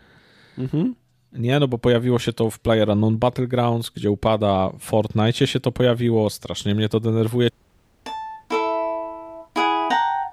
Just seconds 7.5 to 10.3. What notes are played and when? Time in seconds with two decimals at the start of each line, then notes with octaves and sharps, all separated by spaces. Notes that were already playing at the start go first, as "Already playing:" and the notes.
8.06 A5
8.50 E4 A4 E5
9.56 E4 G#4 F#5
9.90 F#5 G5 A5 A#5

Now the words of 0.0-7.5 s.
Mhm. Nie, no bo pojawiło się to w Player Non Battlegrounds, gdzie upada, w Fortnite się to pojawiło, strasznie mnie to denerwuje.